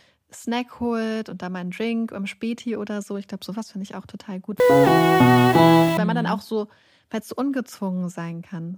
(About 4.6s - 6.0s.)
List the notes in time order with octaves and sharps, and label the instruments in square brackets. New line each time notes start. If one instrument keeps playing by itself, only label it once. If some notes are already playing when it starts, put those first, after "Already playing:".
Already playing: [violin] B4
[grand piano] C#3
[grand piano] E3 [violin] F#4
[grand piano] B2
[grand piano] E3 [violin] E4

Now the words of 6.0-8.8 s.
Weil man dann auch so, weil es so ungezwungen sein kann.